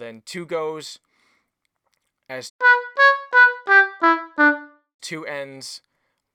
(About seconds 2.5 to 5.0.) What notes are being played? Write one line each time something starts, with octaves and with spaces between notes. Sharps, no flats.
B4
C#5
B4
G4
E4
D4